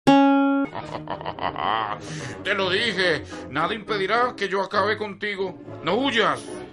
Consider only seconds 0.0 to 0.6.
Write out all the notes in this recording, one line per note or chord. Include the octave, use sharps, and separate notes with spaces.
C#4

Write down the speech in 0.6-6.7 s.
Te lo dije, nada impedirá que yo acabe contigo. No huyas,